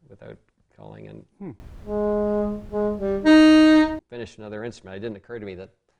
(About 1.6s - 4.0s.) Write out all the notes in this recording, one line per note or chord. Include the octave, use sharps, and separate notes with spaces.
G#3
G#3
G3
D#4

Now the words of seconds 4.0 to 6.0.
finished another instrument. It didn't occur to me that,